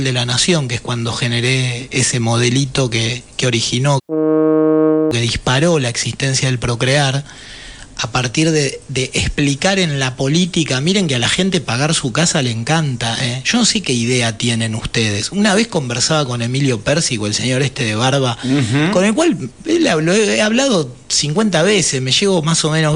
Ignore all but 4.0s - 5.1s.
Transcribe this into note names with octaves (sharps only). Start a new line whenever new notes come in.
D#3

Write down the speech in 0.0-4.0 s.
de la Nación, que es cuando generé ese modelito que, que originó,